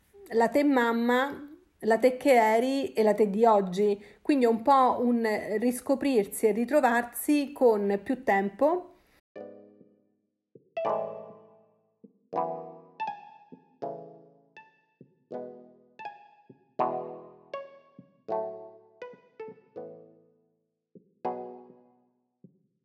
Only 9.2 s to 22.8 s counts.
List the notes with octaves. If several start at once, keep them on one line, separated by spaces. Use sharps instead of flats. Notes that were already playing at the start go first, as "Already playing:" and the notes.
G#2 G#3 B3 D5
E5
A2 E3 G#3 D5
F#2 E3 B3
A5
G#5
C#3 E3 A3
A5
E2 B2 G#3 B3
A5
G#5
E2 B2 G#3
C#5
A2 F#3 A3
B4
A4
A2 E3 B3
B2 F#3 B3 G#4